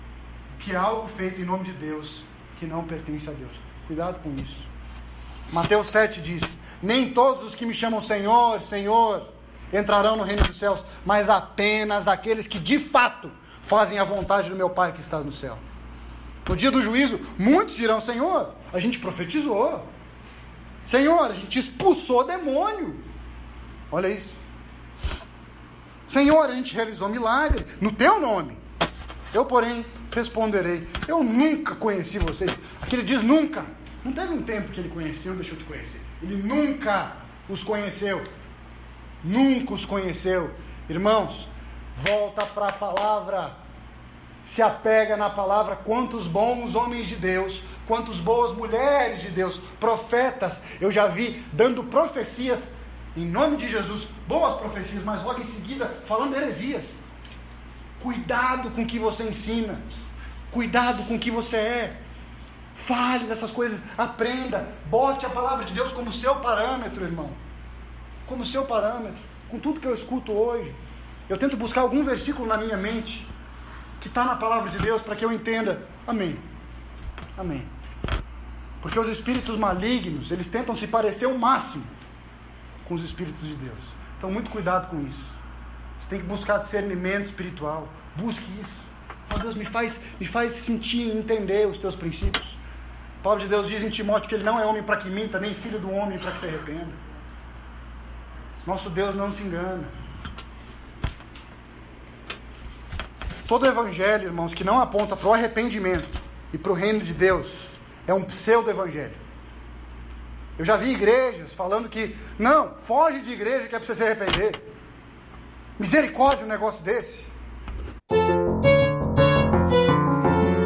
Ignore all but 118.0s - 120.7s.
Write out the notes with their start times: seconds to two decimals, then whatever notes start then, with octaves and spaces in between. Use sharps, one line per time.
118.11 F2 A4
118.29 F3
118.47 F1
118.64 D3 C#5
118.82 D3
119.00 F1
119.17 D3 C#5
119.35 F1
119.53 F2
119.71 F2 B4
119.88 D3
120.07 C#4
120.25 F2 A4
120.42 F#3